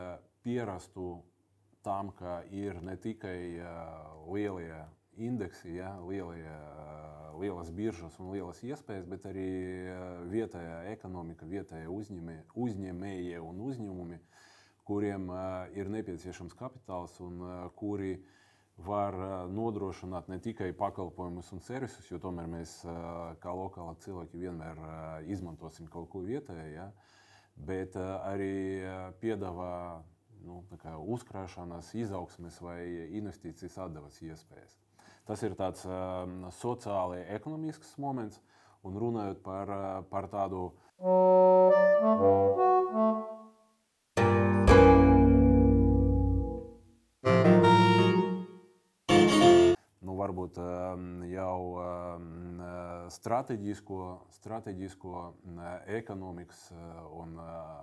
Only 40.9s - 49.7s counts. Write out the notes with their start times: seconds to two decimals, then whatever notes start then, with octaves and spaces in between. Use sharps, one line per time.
41.01 F#3
41.69 D5
42.00 A3
42.15 G2
42.56 F#4
42.92 A3
44.17 G2 A#2
44.67 A#1 F#2 E3 A#3 C#4 B4
47.25 A2 C3 F3
47.44 D#3 F#3 E4 F4
47.63 A2 A#4
47.98 G#3 F#4
49.09 F2 G#2 D#3 F3
49.28 G#3 C#4 D#4
49.41 F2 C3 F3